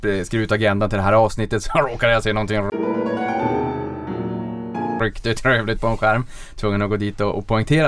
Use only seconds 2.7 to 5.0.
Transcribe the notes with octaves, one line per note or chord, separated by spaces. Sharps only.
A#1 A2 E3 G3 A#4
B4
B4
C#5
F#5
G5
E1 E2 C3 D#3 G#3 A5
A#1 A#2 F#3
F#2 D3 F3 A#3 G#5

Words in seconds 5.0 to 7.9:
riktigt trevligt på en skärm. Tvungen att gå dit och, och poängtera